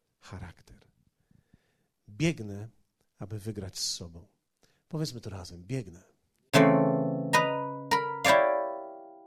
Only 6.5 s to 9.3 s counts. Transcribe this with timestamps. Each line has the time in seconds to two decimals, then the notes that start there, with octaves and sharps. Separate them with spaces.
6.53 C#3 E3 A3 C4
7.33 B4 D#5 A#5
7.91 A#4 B5
8.24 E4 G4 C#5 D5 F5